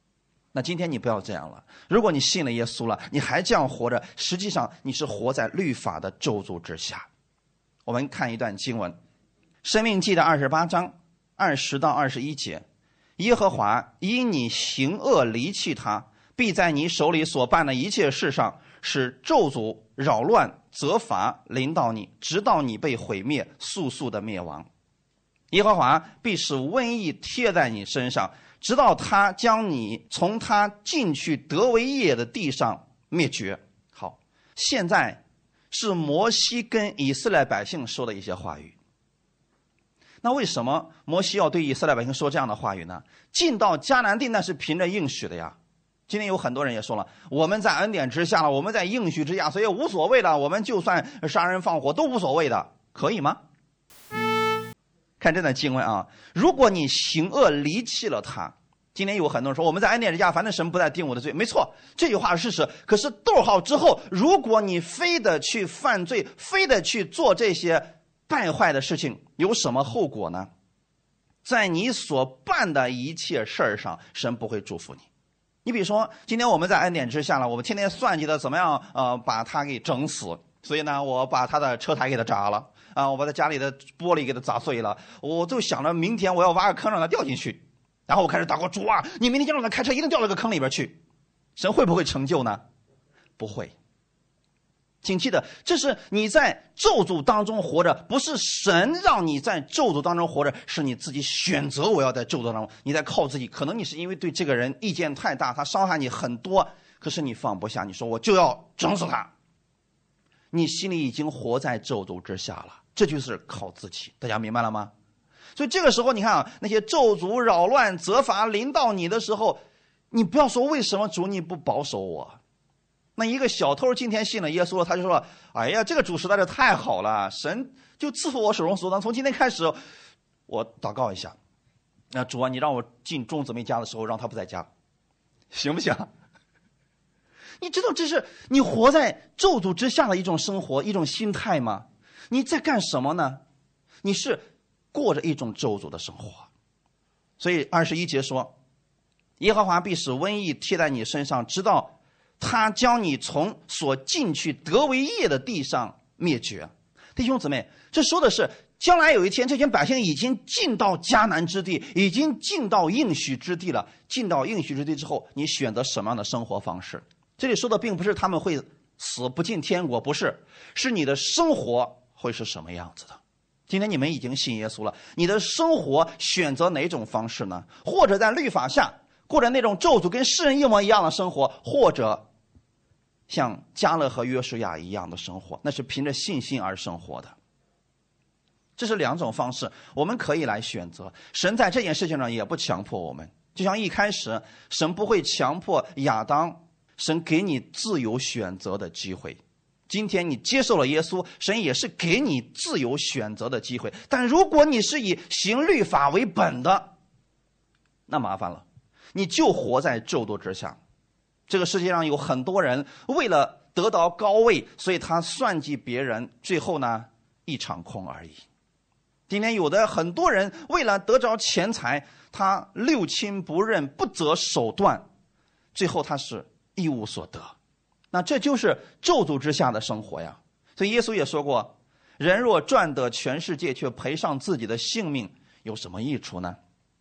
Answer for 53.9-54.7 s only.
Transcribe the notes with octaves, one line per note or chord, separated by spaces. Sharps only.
A#2 F3 A#3 A4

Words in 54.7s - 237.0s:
看这段经文啊，如果你行恶离弃了他，今天有很多人说我们在恩典之下，反正神不再定我的罪，没错，这句话是事实。可是逗号之后，如果你非得去犯罪，非得去做这些败坏的事情，有什么后果呢？在你所办的一切事儿上，神不会祝福你。你比如说，今天我们在恩典之下了，我们天天算计的怎么样？呃，把他给整死。所以呢，我把他的车台给他砸了啊，我把他家里的玻璃给他砸碎了。我就想着明天我要挖个坑让他掉进去，然后我开始祷告主啊，你明天就让他开车一定掉到个坑里边去。神会不会成就呢？不会。请记得，这是你在咒诅当中活着，不是神让你在咒诅当中活着，是你自己选择我要在咒诅当中，你在靠自己。可能你是因为对这个人意见太大，他伤害你很多，可是你放不下，你说我就要整死他。你心里已经活在咒诅之下了，这就是靠自己。大家明白了吗？所以这个时候，你看啊，那些咒诅扰乱、责罚临到你的时候，你不要说为什么主你不保守我。那一个小偷今天信了耶稣了，他就说：“哎呀，这个主实在是太好了，神就赐福我手中所当。从今天开始，我祷告一下，那主啊，你让我进众姊妹家的时候，让他不在家，行不行？你知道这是你活在咒诅之下的一种生活，一种心态吗？你在干什么呢？你是过着一种咒诅的生活。所以二十一节说，耶和华必使瘟疫贴在你身上，直到。”他将你从所进去得为业的地上灭绝，弟兄姊妹，这说的是将来有一天，这群百姓已经进到迦南之地，已经进到应许之地了。进到应许之地之后，你选择什么样的生活方式？这里说的并不是他们会死不进天国，不是，是你的生活会是什么样子的？今天你们已经信耶稣了，你的生活选择哪种方式呢？或者在律法下过着那种咒诅跟世人一模一样的生活，或者？像加勒和约书亚一样的生活，那是凭着信心而生活的。这是两种方式，我们可以来选择。神在这件事情上也不强迫我们，就像一开始，神不会强迫亚当，神给你自由选择的机会。今天你接受了耶稣，神也是给你自由选择的机会。但如果你是以行律法为本的，那麻烦了，你就活在咒诅之下。这个世界上有很多人为了得到高位，所以他算计别人，最后呢一场空而已。今天有的很多人为了得着钱财，他六亲不认，不择手段，最后他是一无所得。那这就是咒诅之下的生活呀。所以耶稣也说过：“人若赚得全世界，却赔上自己的性命，有什么益处呢？